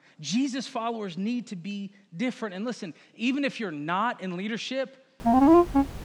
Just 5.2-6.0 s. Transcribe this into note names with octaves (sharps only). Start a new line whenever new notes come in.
A#3
C4
C#4
E4
F4
C#4